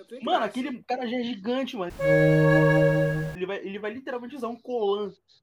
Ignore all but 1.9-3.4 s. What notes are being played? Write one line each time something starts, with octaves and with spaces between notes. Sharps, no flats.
D#3 C#5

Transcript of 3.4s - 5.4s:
Ele vai, ele vai literalmente usar um colan.